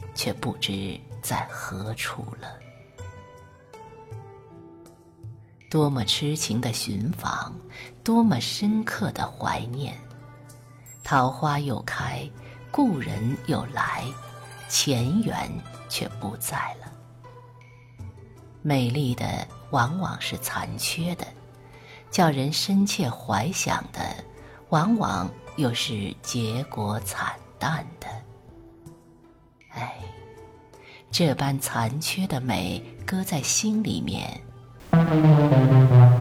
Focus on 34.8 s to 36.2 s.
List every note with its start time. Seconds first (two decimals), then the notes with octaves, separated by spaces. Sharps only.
34.93 E3
35.07 E3
35.12 D#3
35.23 D#3
35.32 D3
35.51 C3
35.71 C3
35.91 B2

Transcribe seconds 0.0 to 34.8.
却不知在何处了。多么痴情的寻访，多么深刻的怀念！桃花又开，故人又来，前缘却不在了。美丽的往往是残缺的，叫人深切怀想的，往往又是结果惨淡的。哎，这般残缺的美，搁在心里面，